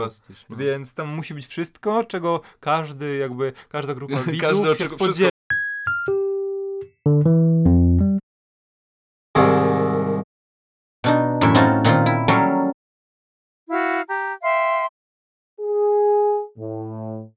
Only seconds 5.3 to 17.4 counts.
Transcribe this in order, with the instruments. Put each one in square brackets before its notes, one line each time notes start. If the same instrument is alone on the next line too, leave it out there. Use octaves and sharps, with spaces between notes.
[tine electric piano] G#6
F6
G4
D3
E3
F2
G3
[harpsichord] C2 G#2 D#3
[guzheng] B2 D4 D#4
F#2 A2 E3 E5
C4 C#4 D#4 F4 F#4 A5
A#2 D#3 C4 F4
E4
F#3 G3 C#4 A4 A#4
[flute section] E4 F#4 F5
G4 A#5
E5 F5 G5 C6
[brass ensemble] G#4
A2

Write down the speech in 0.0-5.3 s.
Pastisz, no. Więc tam musi być wszystko, czego każdy jakby, każda grupa widzów się oczekuje- spodziewa.